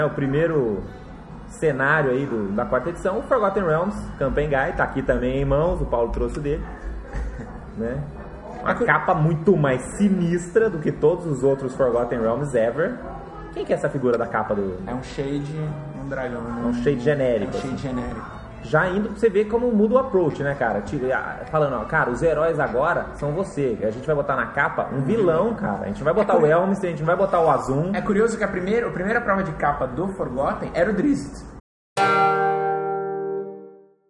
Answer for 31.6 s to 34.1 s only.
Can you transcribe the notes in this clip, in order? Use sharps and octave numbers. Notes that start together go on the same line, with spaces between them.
D#3 G3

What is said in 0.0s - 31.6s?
O primeiro cenário aí do, da quarta edição, o Forgotten Realms Campaign Guide, tá aqui também em mãos, o Paulo trouxe o dele, né? Uma capa muito mais sinistra do que todos os outros Forgotten Realms ever. Quem que é essa figura da capa do... É um shade, um dragão. É um shade genérico. É um shade genérico. Já indo pra você ver como muda o approach, né, cara? Ah, Falando, ó, cara, os heróis agora são você. A gente vai botar na capa um vilão, cara. A gente não vai botar o Elmis, a gente não vai botar o Azum. É curioso que a primeira, a primeira prova de capa do Forgotten era o Drizzt.